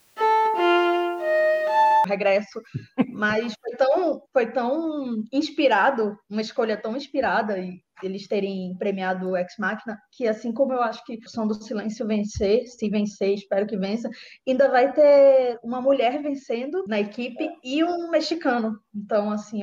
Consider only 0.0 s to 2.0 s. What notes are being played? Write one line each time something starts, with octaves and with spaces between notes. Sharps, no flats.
A4
F4
D#5
A5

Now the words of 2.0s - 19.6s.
Regresso, mas foi tão, foi tão inspirado, uma escolha tão inspirada e eles terem premiado o Ex Machina, que assim como eu acho que o Som do Silêncio vencer, se vencer, espero que vença, ainda vai ter uma mulher vencendo na equipe e um mexicano. Então, assim,